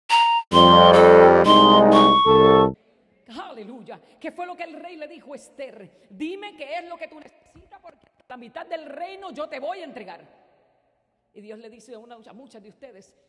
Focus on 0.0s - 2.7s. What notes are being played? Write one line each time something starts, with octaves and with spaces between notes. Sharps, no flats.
A#5
F2 G3 C6
A4
C2 G#3 D#4 C6
C#6
C2 A4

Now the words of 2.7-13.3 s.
Aleluya. ¿Qué fue lo que el rey le dijo Esther? Dime qué es lo que tú necesitas la mitad del reino yo te voy a entregar. Y Dios le dice a, una, muchas de ustedes,